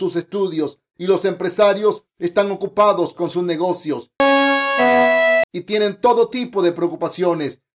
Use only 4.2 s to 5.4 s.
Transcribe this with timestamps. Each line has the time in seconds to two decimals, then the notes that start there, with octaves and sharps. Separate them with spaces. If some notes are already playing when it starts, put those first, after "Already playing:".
Already playing: C#4 C#5
4.78 B3 E5